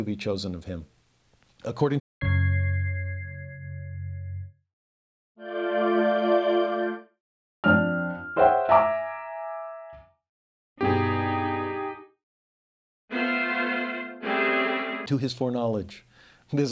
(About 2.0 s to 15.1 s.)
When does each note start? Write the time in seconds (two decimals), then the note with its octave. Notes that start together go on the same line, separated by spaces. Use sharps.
2.21 F#2 C#3 C#5 G#6 C7
5.35 A3 F4 D5 G6
7.64 F2 D4 F6
8.36 G#4 C5 C#5 E5 F#5 G5
8.69 E5 G#5 A#5 D6
10.81 G2 B2 D#4 G4 G#4
13.11 A3 B3 F4 C5
14.21 G3 A3 C4 C#4 G#4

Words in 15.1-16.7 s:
to his foreknowledge, this